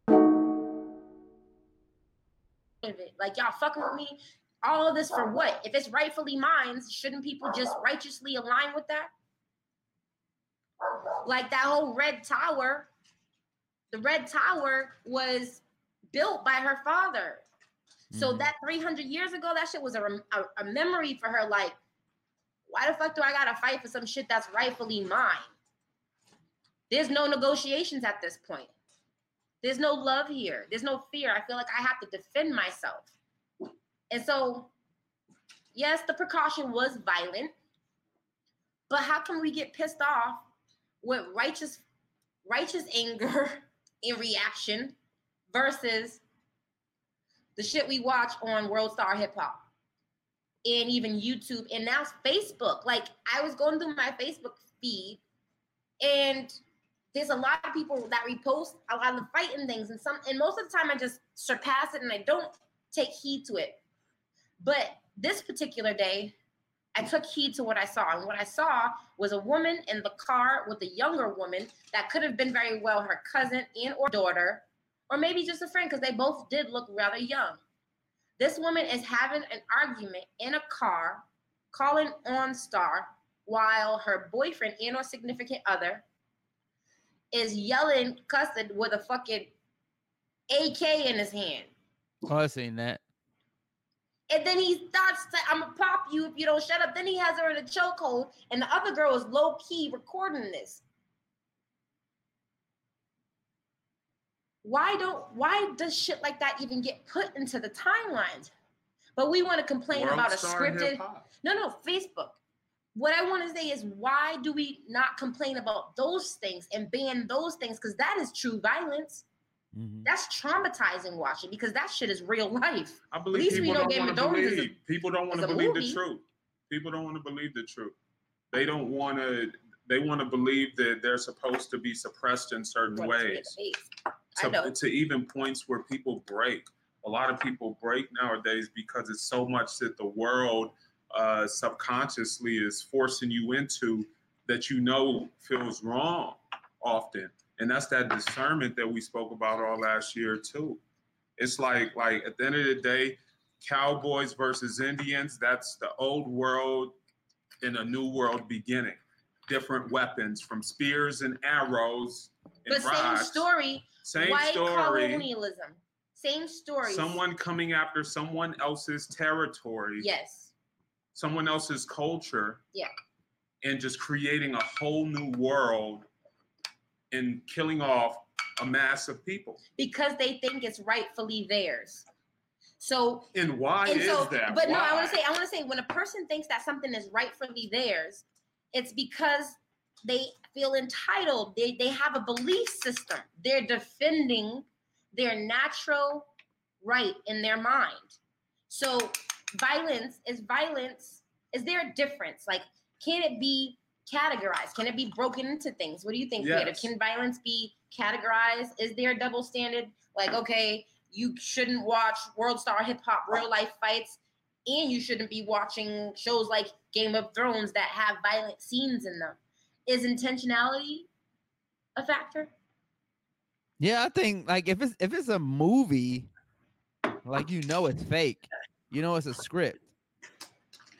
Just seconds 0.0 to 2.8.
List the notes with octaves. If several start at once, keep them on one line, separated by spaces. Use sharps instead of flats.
A3 D#4 F#4